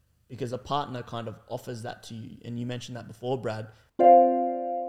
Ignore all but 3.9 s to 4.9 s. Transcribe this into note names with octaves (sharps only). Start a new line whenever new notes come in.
C4 F4 C5 D5 F5